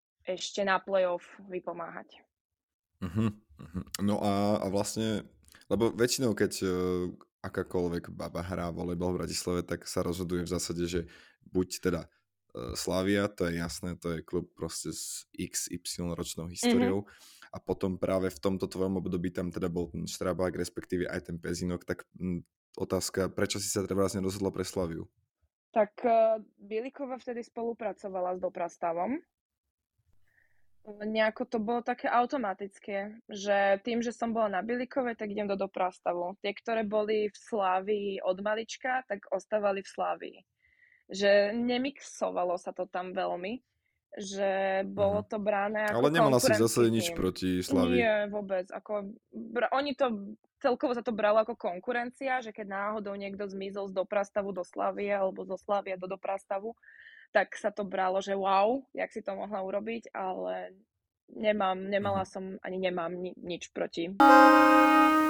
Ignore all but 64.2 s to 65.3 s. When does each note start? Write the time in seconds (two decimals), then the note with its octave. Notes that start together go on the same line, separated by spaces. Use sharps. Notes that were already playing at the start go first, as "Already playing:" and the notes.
Already playing: C#4 D#4
64.28 C5
64.52 C#4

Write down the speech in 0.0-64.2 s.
ešte na playoff vypomáhať. Uh-huh, uh-huh. No a, a vlastne, lebo väčšinou keď uh, akákoľvek baba hrá volejbal v Bratislave, tak sa rozhoduje v zásade, že buď teda uh, Slavia, to je jasné, to je klub proste s XY ročnou históriou mm-hmm. a potom práve v tomto tvojom období tam teda bol ten Štrabák, respektíve aj ten Pezinok, tak m, otázka, prečo si sa teda vlastne rozhodla pre Slaviu? Tak uh, Bielikova vtedy spolupracovala s Doprastavom. Nejako to bolo také automatické, že tým, že som bola na Bilikove, tak idem do Doprastavu. Tie, ktoré boli v Slávii od malička, tak ostávali v Slávii. Že nemixovalo sa to tam veľmi, že bolo to brané ako Ale nemala si konkurenčný nič proti Slavii. Nie, vôbec. Ako, oni to celkovo sa to bralo ako konkurencia, že keď náhodou niekto zmizol z Doprastavu do Slavie alebo zo Slavie do Doprastavu, tak sa to bralo, že wow, jak si to mohla urobiť, ale nemám, nemala Mhm. som, ani nemám ni- nič proti.